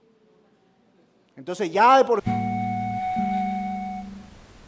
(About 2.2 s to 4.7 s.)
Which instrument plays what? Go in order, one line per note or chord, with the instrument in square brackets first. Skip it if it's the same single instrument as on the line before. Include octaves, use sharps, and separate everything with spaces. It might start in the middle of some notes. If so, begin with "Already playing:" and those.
[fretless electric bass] A2 G3 A#3 [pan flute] F#5
[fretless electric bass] G3 A3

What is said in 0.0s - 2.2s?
Entonces ya de por